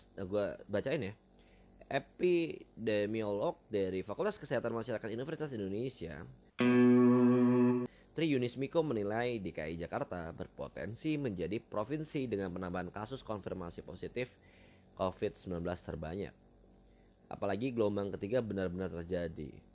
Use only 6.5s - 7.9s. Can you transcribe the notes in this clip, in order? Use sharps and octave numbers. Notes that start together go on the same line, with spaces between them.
B2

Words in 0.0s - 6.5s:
gua bacain ya epidemiolog dari Fakultas Kesehatan Masyarakat Universitas Indonesia,